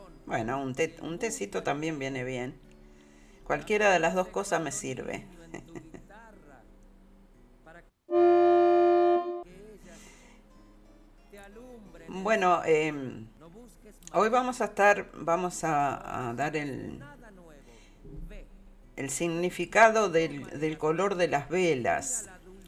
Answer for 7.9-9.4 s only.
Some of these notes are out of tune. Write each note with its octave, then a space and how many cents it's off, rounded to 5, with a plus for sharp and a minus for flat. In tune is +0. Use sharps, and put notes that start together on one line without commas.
F4 +0 D5 +40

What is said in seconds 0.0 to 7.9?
Bueno, un, té, un tecito también viene bien. Cualquiera de las dos cosas me sirve.